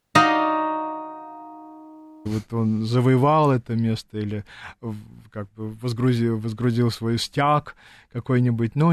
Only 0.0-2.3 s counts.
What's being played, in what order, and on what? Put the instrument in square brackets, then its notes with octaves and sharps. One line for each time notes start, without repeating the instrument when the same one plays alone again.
[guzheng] D#4 F#4 D5 D#5 F5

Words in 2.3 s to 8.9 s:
вот он завоевал это место или как бы возгрузил, возгрузил свой стяг какой-нибудь, но